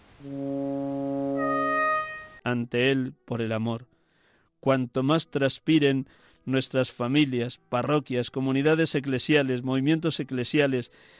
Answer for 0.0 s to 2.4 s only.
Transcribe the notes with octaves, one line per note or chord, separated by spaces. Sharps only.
C#3
D#5